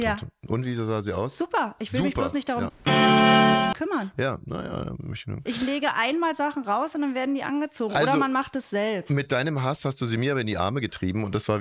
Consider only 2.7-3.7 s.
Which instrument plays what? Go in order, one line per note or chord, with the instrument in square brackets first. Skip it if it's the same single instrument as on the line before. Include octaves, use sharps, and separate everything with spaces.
[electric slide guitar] D3 F#3 A3 [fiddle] C4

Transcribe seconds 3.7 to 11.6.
kümmern. Ja, naja, ich. Ich lege einmal Sachen raus und dann werden die angezogen. Also- Oder man macht es selbst. Mit deinem Hass hast du sie mir aber in die Arme getrieben und das war